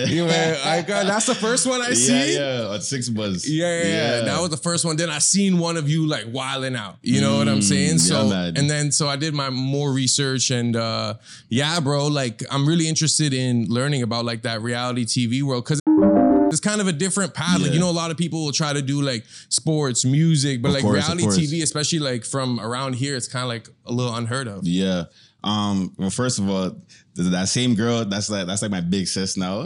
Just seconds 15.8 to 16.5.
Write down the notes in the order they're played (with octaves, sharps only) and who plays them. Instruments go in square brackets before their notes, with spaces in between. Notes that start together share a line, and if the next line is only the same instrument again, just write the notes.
[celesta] D#4
[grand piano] G3
[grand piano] G#3 [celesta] D5
[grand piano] C4 [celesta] F5
[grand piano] D4 [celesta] G4